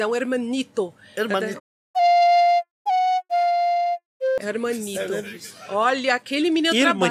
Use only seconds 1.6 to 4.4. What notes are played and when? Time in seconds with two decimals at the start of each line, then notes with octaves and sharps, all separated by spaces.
1.95 F#5
1.99 F5
2.86 G#5
2.90 F#5
3.31 F5
4.21 C5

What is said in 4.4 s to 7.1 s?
É, hermanito. É? Olha, aquele menino trabalha.